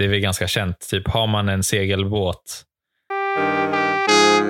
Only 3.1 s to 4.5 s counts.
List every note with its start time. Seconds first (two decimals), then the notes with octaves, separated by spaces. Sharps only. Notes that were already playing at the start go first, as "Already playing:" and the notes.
Already playing: G4
3.37 G2 D#3
3.72 G4
4.07 G#2 F3 G#4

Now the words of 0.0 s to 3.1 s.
är väl ganska känt. Typ har man en segelbåt